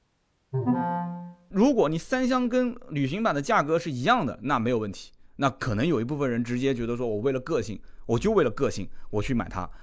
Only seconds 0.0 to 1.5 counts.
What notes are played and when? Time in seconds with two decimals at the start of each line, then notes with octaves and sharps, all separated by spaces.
0.54 C3
0.60 A#2
0.66 B3
0.72 F3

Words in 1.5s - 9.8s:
如果你三厢跟旅行版的价格是一样的，那没有问题。那可能有一部分人直接觉得说，我为了个性，我就为了个性我去买它。